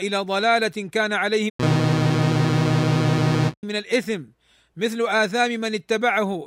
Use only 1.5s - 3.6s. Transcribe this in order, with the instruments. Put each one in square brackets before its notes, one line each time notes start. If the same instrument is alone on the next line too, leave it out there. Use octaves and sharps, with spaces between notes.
[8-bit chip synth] B2 D#3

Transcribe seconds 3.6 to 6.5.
من الإثم مثل آثام من اتبعه